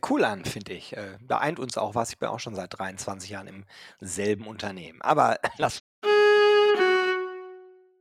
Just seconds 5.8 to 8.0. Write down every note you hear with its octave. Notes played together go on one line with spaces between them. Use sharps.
G#4
F#4